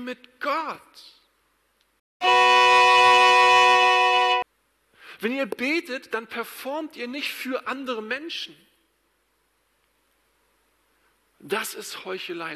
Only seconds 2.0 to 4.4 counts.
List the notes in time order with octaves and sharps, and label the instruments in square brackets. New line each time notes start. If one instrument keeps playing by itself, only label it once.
[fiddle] F#4 B4